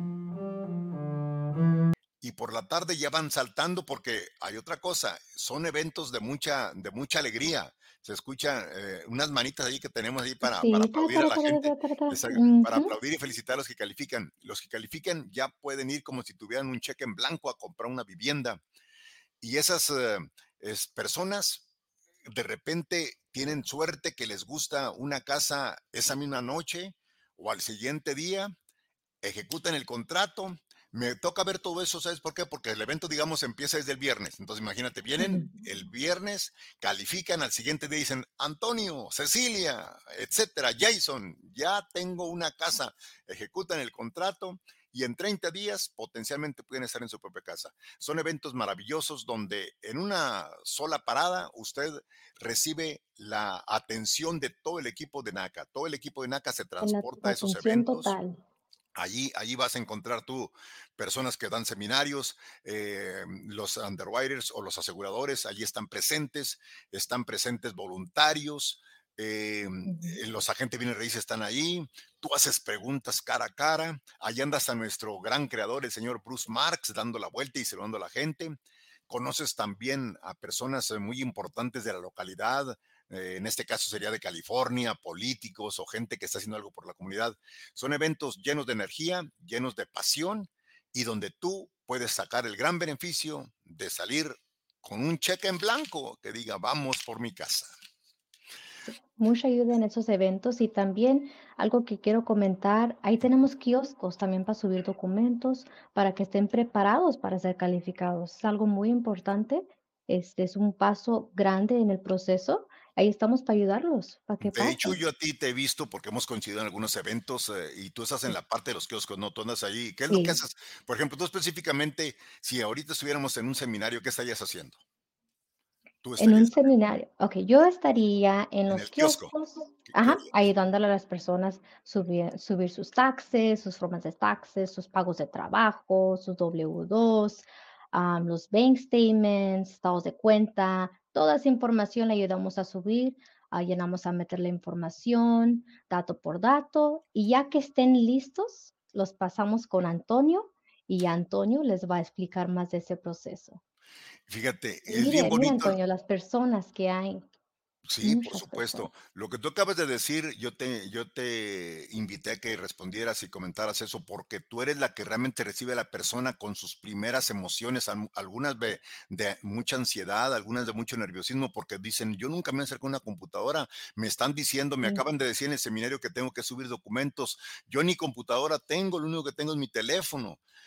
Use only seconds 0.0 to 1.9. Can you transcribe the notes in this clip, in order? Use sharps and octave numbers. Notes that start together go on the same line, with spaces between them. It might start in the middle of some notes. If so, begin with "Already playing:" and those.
Already playing: F3
G3
F3
D3
E3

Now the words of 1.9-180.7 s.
y por la tarde ya van saltando porque hay otra cosa, son eventos de mucha, de mucha alegría. Se escuchan eh, unas manitas ahí que tenemos ahí para, aplaudir a la gente, para aplaudir y felicitar a los que califican. Los que califican ya pueden ir como si tuvieran un cheque en blanco a comprar una vivienda. Y esas eh, personas de repente tienen suerte que les gusta una casa esa misma noche o al siguiente día, ejecutan el contrato, me toca ver todo eso, ¿sabes por qué? Porque el evento, digamos, empieza desde el viernes. Entonces, imagínate, vienen el viernes, califican al siguiente día, dicen, Antonio, Cecilia, etcétera, Jason, ya tengo una casa, ejecutan el contrato y en 30 días potencialmente pueden estar en su propia casa. Son eventos maravillosos donde en una sola parada usted recibe la atención de todo el equipo de NACA. Todo el equipo de NACA se transporta a esos eventos. Allí, allí vas a encontrar tú personas que dan seminarios, eh, los underwriters o los aseguradores, allí están presentes, están presentes voluntarios, eh, eh, los agentes bienes raíces están ahí, tú haces preguntas cara a cara, allí andas a nuestro gran creador, el señor Bruce Marx, dando la vuelta y saludando a la gente. Conoces también a personas muy importantes de la localidad, eh, en este caso sería de California, políticos o gente que está haciendo algo por la comunidad. Son eventos llenos de energía, llenos de pasión y donde tú puedes sacar el gran beneficio de salir con un cheque en blanco que diga, vamos por mi casa. Mucha ayuda en esos eventos y también algo que quiero comentar, ahí tenemos kioscos también para subir documentos, para que estén preparados para ser calificados. Es algo muy importante, este es un paso grande en el proceso ahí estamos para ayudarlos, para que De hecho, yo a ti te he visto porque hemos coincidido en algunos eventos eh, y tú estás en la parte de los kioscos, ¿no? Tú andas ahí. ¿Qué es lo que haces? Por ejemplo, tú específicamente, si ahorita estuviéramos en un seminario, ¿qué estarías haciendo? En un seminario. Ok, yo estaría en los kioscos, ajá, ayudándole a las personas subir, subir sus taxes, sus formas de taxes, sus pagos de trabajo, sus W2, los bank statements, estados de cuenta, Toda esa información la ayudamos a subir, llenamos a meter la información, dato por dato, y ya que estén listos, los pasamos con Antonio y Antonio les va a explicar más de ese proceso. Fíjate, es bien bonito. Antonio, las personas que hay. Sí, por supuesto. Lo que tú acabas de decir, yo te, yo te invité a que respondieras y comentaras eso, porque tú eres la que realmente recibe a la persona con sus primeras emociones, algunas de, de, mucha ansiedad, algunas de mucho nerviosismo, porque dicen, yo nunca me acerco a una computadora, me están diciendo, me acaban de decir en el seminario que tengo que subir documentos, yo ni computadora tengo, lo único que tengo es mi teléfono.